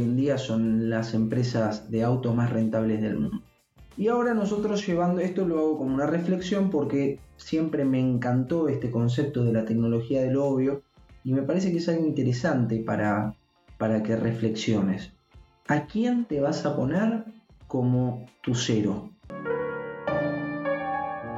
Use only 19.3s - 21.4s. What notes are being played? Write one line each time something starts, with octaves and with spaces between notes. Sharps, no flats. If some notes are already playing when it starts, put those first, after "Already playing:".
Already playing: D3 F#3 A3 C4 C#5
A#4
B4
C#3 E3 A3 D4 D5
C#5
G5
G#5
A#2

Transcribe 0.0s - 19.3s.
en día son las empresas de autos más rentables del mundo. Y ahora nosotros llevando esto lo hago como una reflexión porque siempre me encantó este concepto de la tecnología del obvio y me parece que es algo interesante para, para que reflexiones. ¿A quién te vas a poner como tu cero?